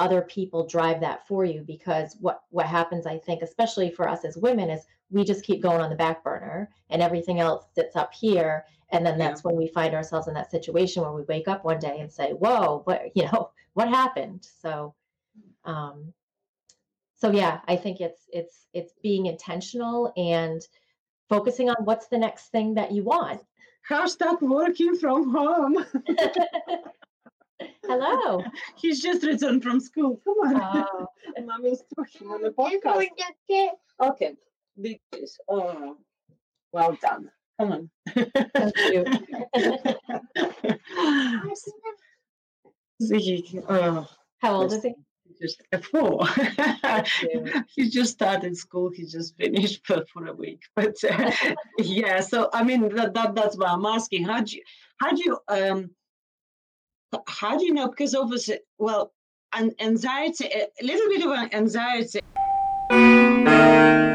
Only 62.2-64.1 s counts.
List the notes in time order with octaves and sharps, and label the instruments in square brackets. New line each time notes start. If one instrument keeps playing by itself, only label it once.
[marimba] G5
[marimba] A#3 F#4 [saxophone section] B3 G4 B4
[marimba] C4
[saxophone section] D#3 [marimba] A4 E5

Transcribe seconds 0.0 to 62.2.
other people drive that for you because what what happens i think especially for us as women is we just keep going on the back burner and everything else sits up here. And then that's yeah. when we find ourselves in that situation where we wake up one day and say whoa what you know what happened? So um so yeah i think it's it's it's being intentional and focusing on what's the next thing that you want. How's that working from home hello he's just returned from school come on oh. and mommy's talking on the podcast okay big kiss. Oh, well done. Come on. Thank oh, How old is he? Just a four. he just started school. He just finished for, for a week. But uh, yeah, so I mean that, that that's why I'm asking. How do you how do you um how do you know? Because obviously, well, and anxiety, a little bit of anxiety